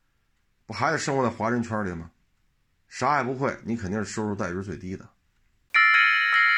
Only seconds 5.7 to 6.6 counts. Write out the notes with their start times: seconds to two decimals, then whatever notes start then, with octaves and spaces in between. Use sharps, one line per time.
5.74 E6 F6 A6 A#6 C7 D7
5.94 F6 G#6 A#6 C#7 D#7 F#7
6.33 E6 A#6 C7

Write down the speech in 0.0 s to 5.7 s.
不还得生活在华人圈里吗？啥也不会，你肯定是收入待遇最低的。